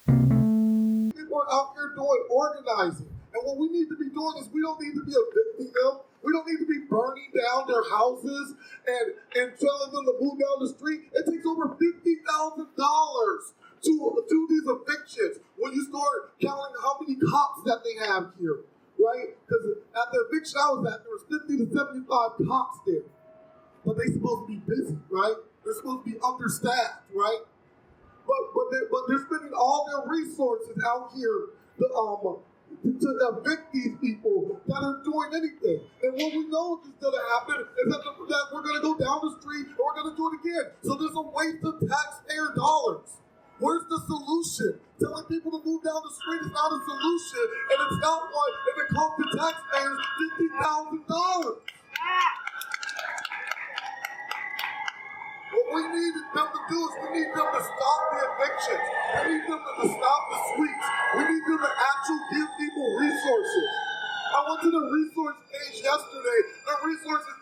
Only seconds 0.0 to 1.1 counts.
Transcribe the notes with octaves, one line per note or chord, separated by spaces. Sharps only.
C#2 C3 A#3
A3